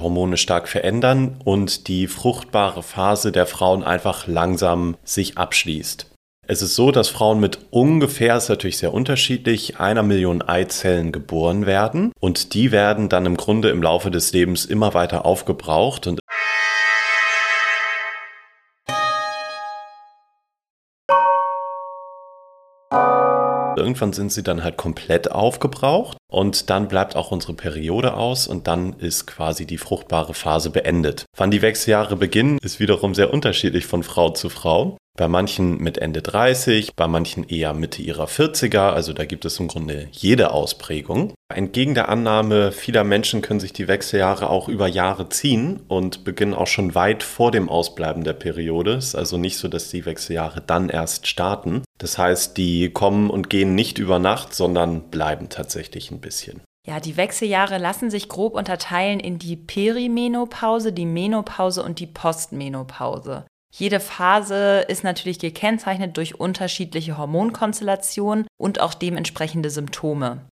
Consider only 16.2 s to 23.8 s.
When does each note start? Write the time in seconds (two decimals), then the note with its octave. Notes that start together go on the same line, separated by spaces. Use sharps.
16.31 G#4 A4 C5 D#5 E5
18.89 D#5 G#5
21.09 C#5 A#5 C#6
22.91 C#3 B3 D5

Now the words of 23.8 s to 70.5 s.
irgendwann sind sie dann halt komplett aufgebraucht und dann bleibt auch unsere Periode aus und dann ist quasi die fruchtbare Phase beendet. Wann die Wechseljahre beginnen, ist wiederum sehr unterschiedlich von Frau zu Frau. Bei manchen mit Ende 30, bei manchen eher Mitte ihrer 40er, also da gibt es im Grunde jede Ausprägung. Entgegen der Annahme vieler Menschen können sich die Wechseljahre auch über Jahre ziehen und beginnen auch schon weit vor dem Ausbleiben der Periode. Es ist also nicht so, dass die Wechseljahre dann erst starten. Das heißt, die kommen und gehen nicht über Nacht, sondern bleiben tatsächlich ein bisschen. Ja, die Wechseljahre lassen sich grob unterteilen in die Perimenopause, die Menopause und die Postmenopause. Jede Phase ist natürlich gekennzeichnet durch unterschiedliche Hormonkonstellationen und auch dementsprechende Symptome.